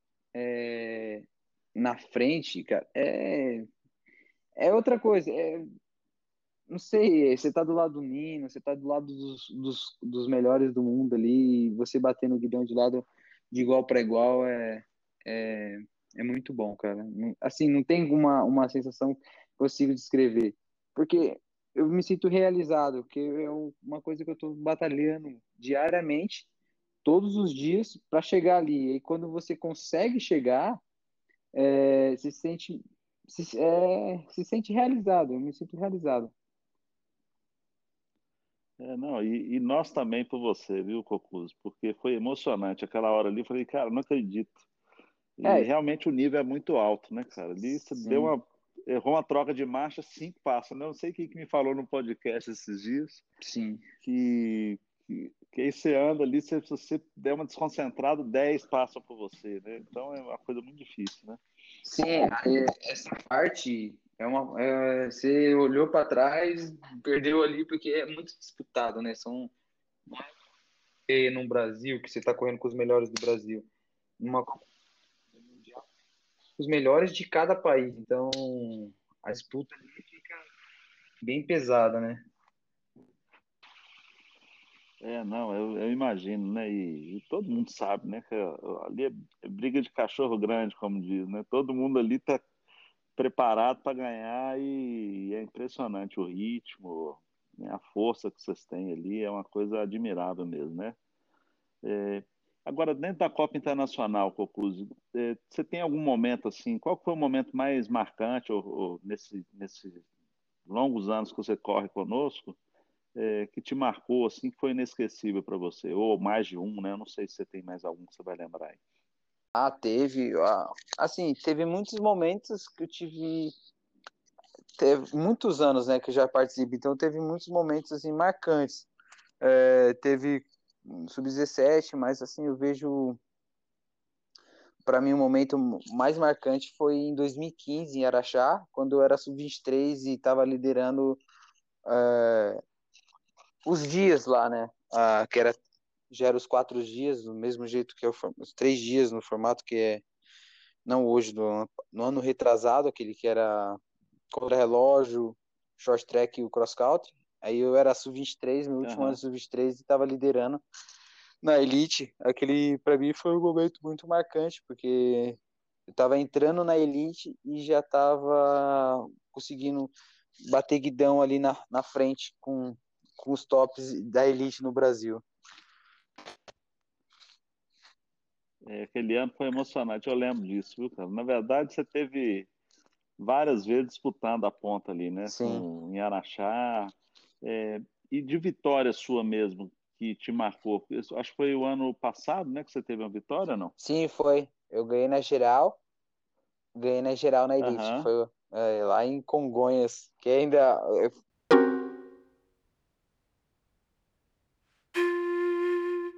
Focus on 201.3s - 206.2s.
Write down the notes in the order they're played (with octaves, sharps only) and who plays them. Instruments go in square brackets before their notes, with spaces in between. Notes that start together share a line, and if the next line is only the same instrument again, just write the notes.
[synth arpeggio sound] C4 C#4 F#4 G4 A#4
[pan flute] F4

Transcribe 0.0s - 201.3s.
é, na frente, cara, é, é outra coisa. É, não sei, você tá do lado do Nino, você tá do lado dos, dos, dos melhores do mundo ali, você bater no guidão de lado de igual para igual é, é, é muito bom, cara. Assim, não tem uma, uma sensação que consigo descrever. Porque eu me sinto realizado, que é uma coisa que eu estou batalhando diariamente, todos os dias, para chegar ali. E quando você consegue chegar, é, se sente se, é, se sente realizado. Eu me sinto realizado. É, não, e, e nós também por você, viu, Cocuz? Porque foi emocionante aquela hora ali. Eu falei, cara, não acredito. E É, realmente o nível é muito alto, né, cara? Ali você deu uma, errou uma troca de marcha, cinco passos, né? Não sei quem que me falou no podcast esses dias, sim. que, que, que aí você anda ali, se você der uma desconcentrada, dez passam por você, né? Então é uma coisa muito difícil, né? Sim, é, essa parte é uma. é, você olhou para trás, perdeu ali porque é muito disputado, né? São é no Brasil que você está correndo com os melhores do Brasil, numa os melhores de cada país. Então a disputa fica bem pesada, né? É, não, eu, eu imagino, né? E, e todo mundo sabe, né? Que ali é, é briga de cachorro grande, como diz, né? Todo mundo ali tá preparado para ganhar e, é impressionante o ritmo, né? A força que vocês têm ali é uma coisa admirável mesmo, né? É, agora, dentro da Copa Internacional, Cocuzzi, é, você tem algum momento assim? Qual foi o momento mais marcante ou, ou nesse, nesses longos anos que você corre conosco? é, que te marcou, assim, que foi inesquecível para você? Ou mais de um, né? Eu não sei se você tem mais algum que você vai lembrar aí. Ah, teve. ah, Assim, teve muitos momentos que eu tive. Teve muitos anos, né, que eu já participo, então teve muitos momentos assim marcantes. É, teve sub-17, mas assim, eu vejo para mim o momento mais marcante foi em 2015 em Araxá, quando eu era sub-23 e estava liderando é, os dias lá, né? Que era já era os quatro dias, do mesmo jeito que for- os três dias no formato que é não hoje, no, ano- no ano retrasado, aquele que era contra-relógio, short track e o cross country. Aí eu era sub-23, meu último ano Aham. de sub-23 e estava liderando na elite. Aquele para mim foi um momento muito marcante, porque eu estava entrando na elite e já estava conseguindo bater guidão ali na, na frente com, com os tops da elite no Brasil. É, aquele ano foi emocionante, eu lembro disso, viu, cara? Na verdade, você teve várias vezes disputando a ponta ali, né? Sim, Com, em Araxá. É, e de vitória sua mesmo, que te marcou. Acho que foi o ano passado, né, que você teve uma vitória, não? sim, foi. Eu ganhei na geral, ganhei na geral na elite. Aham, Foi é, lá em Congonhas, que ainda é,